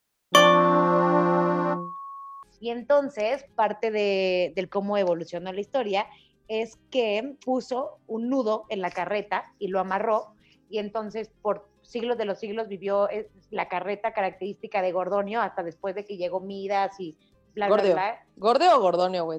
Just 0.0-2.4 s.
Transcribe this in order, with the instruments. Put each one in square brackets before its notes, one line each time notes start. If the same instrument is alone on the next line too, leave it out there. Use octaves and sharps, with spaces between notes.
[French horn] F3 [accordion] C4 D4 [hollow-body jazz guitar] D5 [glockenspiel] C#6